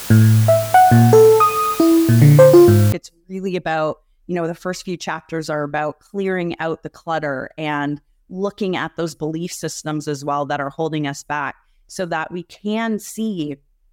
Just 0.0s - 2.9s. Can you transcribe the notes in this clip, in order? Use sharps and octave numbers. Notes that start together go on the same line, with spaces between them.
A2
E5
F#5
A#2
A4
D#6
E4
A#2
D3
C5
F4
G#2